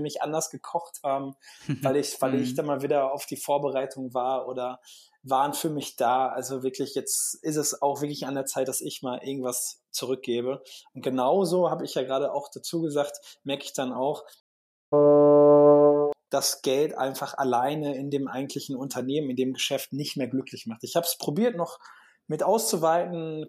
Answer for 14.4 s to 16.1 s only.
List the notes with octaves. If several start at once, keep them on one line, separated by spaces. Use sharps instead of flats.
D3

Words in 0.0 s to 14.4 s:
mich anders gekocht haben, weil ich, weil ich mhm. dann mal wieder auf die Vorbereitung war oder waren für mich da. Also wirklich, jetzt ist es auch wirklich an der Zeit, dass ich mal irgendwas zurückgebe. Und genauso habe ich ja gerade auch dazu gesagt, merke ich dann auch,